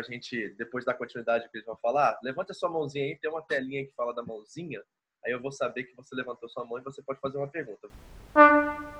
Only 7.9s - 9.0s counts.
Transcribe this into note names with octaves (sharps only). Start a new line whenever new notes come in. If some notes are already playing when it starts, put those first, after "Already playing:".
D4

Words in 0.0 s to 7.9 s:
a gente depois dar continuidade que eles vão falar? Levante a sua mãozinha aí, tem uma telinha que fala da mãozinha. Aí eu vou saber que você levantou sua mão e você pode fazer uma pergunta.